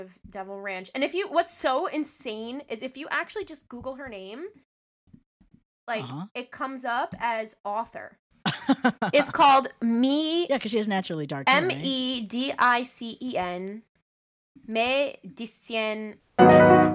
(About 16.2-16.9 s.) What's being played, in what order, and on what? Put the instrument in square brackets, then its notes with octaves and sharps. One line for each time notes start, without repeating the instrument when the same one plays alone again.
[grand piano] G#2 D#3 F#3 B3 F#5
D#5
B4
F#4